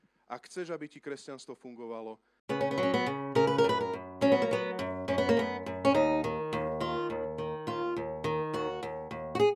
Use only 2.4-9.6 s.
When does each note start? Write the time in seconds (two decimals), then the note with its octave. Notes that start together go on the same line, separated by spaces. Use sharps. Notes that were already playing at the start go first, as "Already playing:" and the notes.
2.49 C#3 B3
2.61 C#4
2.71 B3
2.78 F#3
2.83 C#4
2.94 B3
3.06 C#3
3.35 C#3 A#4
3.47 B4
3.58 A#4
3.64 F#2 B4
3.81 A#4
3.93 F#2
4.21 F#3 C#4
4.32 B3
4.42 A#3
4.51 F#3 B3
4.79 F#2
5.08 F#2 C#4
5.18 B3
5.29 A#3
5.37 F#2 B3
5.66 F#2
5.85 C#4
5.94 D#2 D#4
6.24 D#3
6.53 D#2
6.80 D#3 F4
7.10 D#2
7.38 D#3
7.67 D#2 F4
7.96 D#2
8.24 D#3
8.53 D#2 F#4
8.83 D#2
9.11 D#2
9.35 F#4
9.40 G#4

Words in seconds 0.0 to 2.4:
ak chceš, aby ti kresťanstvo fungovalo,